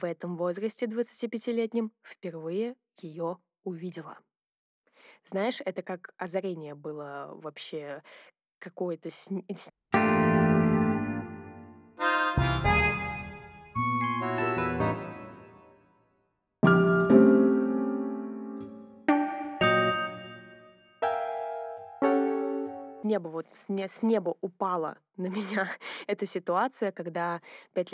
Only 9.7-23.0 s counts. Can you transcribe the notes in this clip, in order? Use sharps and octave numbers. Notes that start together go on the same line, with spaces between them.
G#1 F#2 E3 A3 A#3 D4 F4 G4
D#4 F4 C5
C2 C3 E3 F4
D#1 D2 G3 G#4 G#5
A#2 B3 C#6
G#5 C6 C7
E4 F#4 C#5
F4 G4 A#4 E5 A5 B5 E6
E2 B4
A1 G2 D#4 C#5 F#5 B5 C#6
A#1 G4 D6 F6
G3 A3 C4 C#4 G4
D4 G5
A#2 F#3 D#5 D#6 G6 C#7 F7
A#4 E5 F5 G5 G#5
C#4 G4 A4 C#5 F#5 G5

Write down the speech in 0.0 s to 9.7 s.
этом возрасте 25-летнем впервые ее увидела. Знаешь, это как озарение было вообще, какое-то с, с